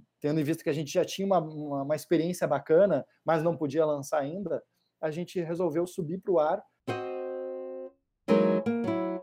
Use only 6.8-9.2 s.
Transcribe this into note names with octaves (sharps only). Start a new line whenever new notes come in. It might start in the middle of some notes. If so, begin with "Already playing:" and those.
C4 F#4 C5 D#5
E3 F#3 G#3 A#3 D#4 A#4
A#3
F#3 E4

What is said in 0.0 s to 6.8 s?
tendo em vista que a gente já tinha uma, uma, uma experiência bacana, mas não podia lançar ainda, a gente resolveu subir para o ar